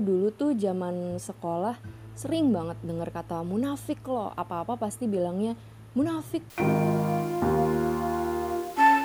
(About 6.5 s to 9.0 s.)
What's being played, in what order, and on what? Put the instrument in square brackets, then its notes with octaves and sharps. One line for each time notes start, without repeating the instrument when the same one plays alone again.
[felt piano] G#1 D#3 D7 [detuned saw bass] F4
[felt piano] D#2
[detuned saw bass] C#4 [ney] A5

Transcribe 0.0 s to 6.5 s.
dulu tuh zaman sekolah sering banget denger kata munafik loh. Apa-apa pasti bilangnya munafik